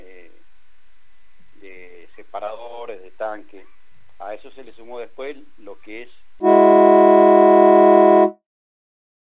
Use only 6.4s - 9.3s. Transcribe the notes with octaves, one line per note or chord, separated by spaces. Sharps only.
G#3 E4 F#4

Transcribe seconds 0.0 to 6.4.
Eh, de separadores, de tanques. A eso se le sumó después lo que es